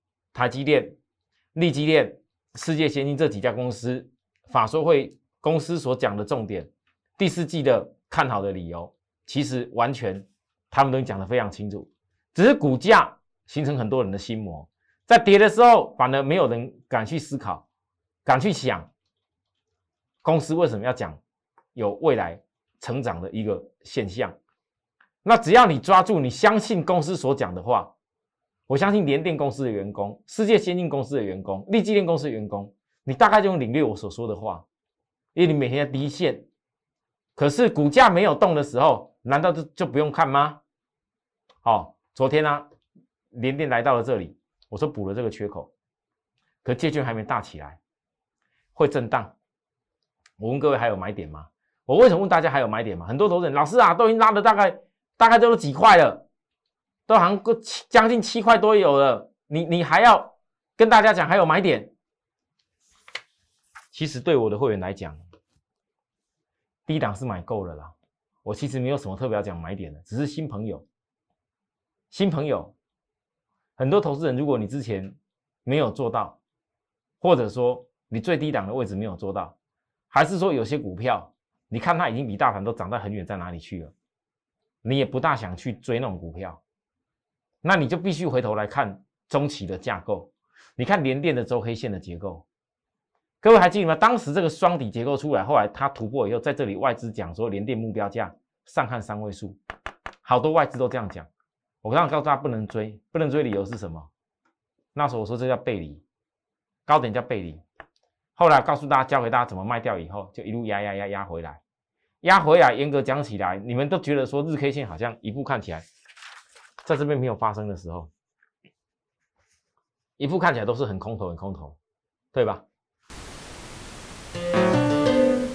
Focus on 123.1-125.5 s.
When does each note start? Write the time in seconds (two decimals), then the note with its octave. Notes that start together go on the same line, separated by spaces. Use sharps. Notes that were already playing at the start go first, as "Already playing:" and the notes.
124.35 F3
124.53 A2 F#3
124.73 B2 D4
124.90 D3
125.06 B3 C5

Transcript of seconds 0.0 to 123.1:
台积电、力积电、世界先进这几家公司法说会公司所讲的重点，第四季的看好的理由，其实完全他们都讲得非常清楚，只是股价。形成很多人的心魔，在跌的时候，反而没有人敢去思考，敢去想公司为什么要讲有未来成长的一个现象。那只要你抓住，你相信公司所讲的话，我相信联电公司的员工、世界先进公司的员工、立基电公司的员工，你大概就能领略我所说的话，因为你每天在第一线。可是股价没有动的时候，难道就就不用看吗？哦，昨天呢？连电来到了这里，我说补了这个缺口，可借券还没大起来，会震荡。我问各位还有买点吗？我为什么问大家还有买点吗？很多投资人老师啊，都已经拉的大概大概都是几块了，都好像七将近七块多有了，你你还要跟大家讲还有买点？其实对我的会员来讲，低档是买够了啦。我其实没有什么特别要讲买点的，只是新朋友，新朋友。很多投资人，如果你之前没有做到，或者说你最低档的位置没有做到，还是说有些股票，你看它已经比大盘都涨到很远，在哪里去了，你也不大想去追那种股票，那你就必须回头来看中期的架构，你看连电的周黑线的结构，各位还记得吗？当时这个双底结构出来，后来它突破以后，在这里外资讲说连电目标价上看三位数，好多外资都这样讲。我刚刚告诉大家不能追，不能追理由是什么？那时候我说这叫背离，高点叫背离。后来告诉大家，教给大家怎么卖掉以后，就一路压压压压回来，压回来。严格讲起来，你们都觉得说日 K 线好像一步看起来，在这边没有发生的时候，一步看起来都是很空头，很空头，对吧？